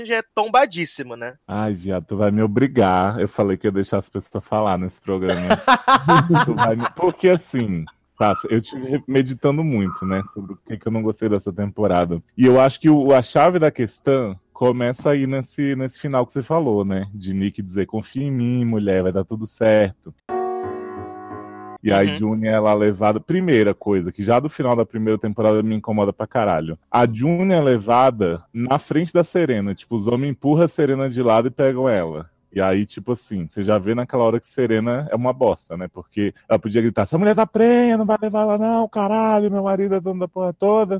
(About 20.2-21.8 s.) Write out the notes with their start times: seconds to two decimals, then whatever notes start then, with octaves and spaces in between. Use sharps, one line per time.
20.29 A#3 F#4
20.63 G#2
20.97 G#2
21.31 G#2